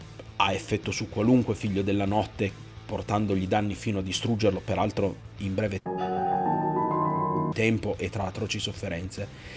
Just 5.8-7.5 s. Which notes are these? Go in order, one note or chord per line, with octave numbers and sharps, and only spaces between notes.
F#2 G#5
F#5
F#2 G5
G#5
D#3 A5
A5
D#3 B5
C6
F#2 B5
D#3